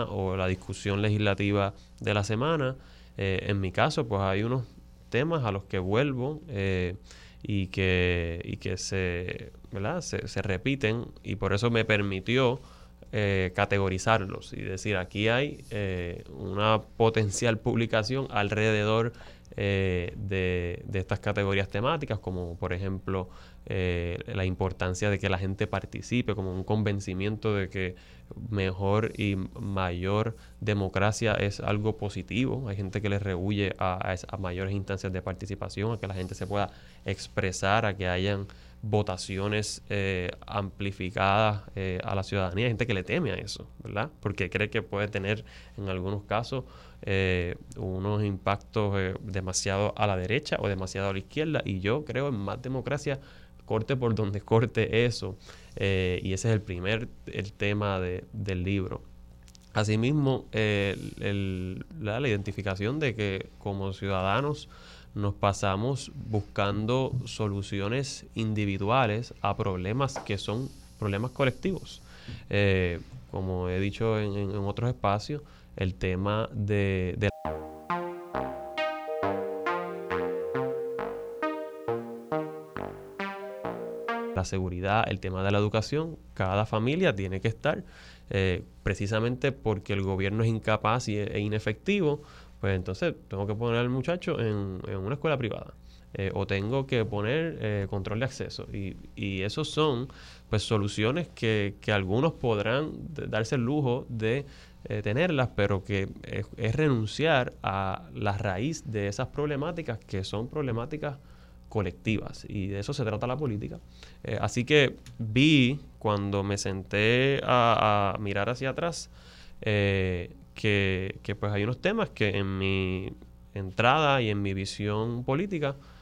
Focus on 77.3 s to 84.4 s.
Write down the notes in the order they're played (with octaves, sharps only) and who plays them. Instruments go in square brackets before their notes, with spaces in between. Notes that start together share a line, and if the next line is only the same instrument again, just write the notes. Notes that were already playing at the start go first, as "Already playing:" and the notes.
Already playing: [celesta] D#5 G5
[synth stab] D#2
[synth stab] F3 [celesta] F4
[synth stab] C2 [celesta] D#5 G5
[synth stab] D#4 [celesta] D#5 G5
[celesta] A#4 D#5
[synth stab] G2
[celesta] A#4
[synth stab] F3 [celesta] F4
[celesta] G4
[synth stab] F2 [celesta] A#4
[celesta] C5
[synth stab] C3 [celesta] A#4
[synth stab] G1 [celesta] C5
[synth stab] D#4 [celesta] G4
[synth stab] A#2
[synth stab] D#3 [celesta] G4
[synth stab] G1 [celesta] G4
[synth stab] G3 [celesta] G4
[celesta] D#5
C5
[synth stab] A#1
[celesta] A#4
[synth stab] A#3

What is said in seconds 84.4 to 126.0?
la seguridad, el tema de la educación, cada familia tiene que estar eh, precisamente porque el gobierno es incapaz y, e inefectivo, pues entonces tengo que poner al muchacho en, una escuela privada. Eh, o tengo que poner eh, control de acceso. Y, y esos son pues soluciones que, que algunos podrán darse el lujo de tenerlas, pero que es, renunciar a la raíz de esas problemáticas que son problemáticas colectivas y de eso se trata la política. Eh, así que vi cuando me senté a, mirar hacia atrás eh, que, pues hay unos temas que en mi entrada y en mi visión política